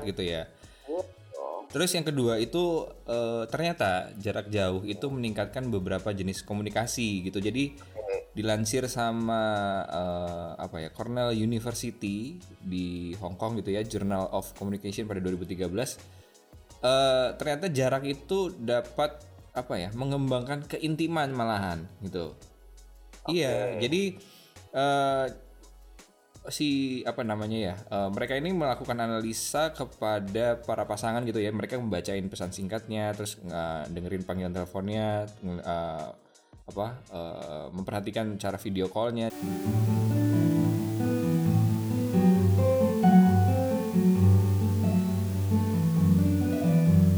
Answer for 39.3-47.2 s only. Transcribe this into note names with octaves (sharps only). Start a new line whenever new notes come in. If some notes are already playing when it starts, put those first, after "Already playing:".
Already playing: D4 F#4
G3
A2
A2
D4
E3 E4
A2
A2
B3
E3
A2
A2
B3
F#3 G4
G2
C4 C5
A3
F#3 F#5
G2
C4
A3
F#3
G2
G2
A3
F#3 E5
G2
G2
A3
E3
F#2
D4
B3
E5
E3 D5
F#2